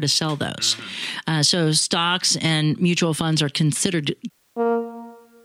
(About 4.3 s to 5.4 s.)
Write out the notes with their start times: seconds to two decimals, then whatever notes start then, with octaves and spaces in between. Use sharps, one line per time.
4.57 A#3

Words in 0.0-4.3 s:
to sell those. Uh, so, stocks and mutual funds are considered